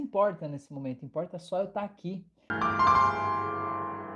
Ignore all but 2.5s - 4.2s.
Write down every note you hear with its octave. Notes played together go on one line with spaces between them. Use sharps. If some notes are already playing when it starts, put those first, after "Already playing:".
Already playing: G2 E3 A3 F6 G6
D6
C6
D6
C6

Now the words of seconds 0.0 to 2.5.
importa nesse momento, importa só eu estar tá aqui,